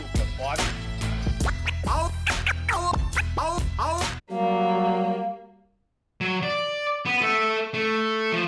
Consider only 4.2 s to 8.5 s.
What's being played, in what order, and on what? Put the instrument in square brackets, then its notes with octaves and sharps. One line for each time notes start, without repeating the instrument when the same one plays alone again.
[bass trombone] F#3 [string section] G3 [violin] A#3 [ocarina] F5
[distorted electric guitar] F#3
D5
B3
A4 E5
A3
F3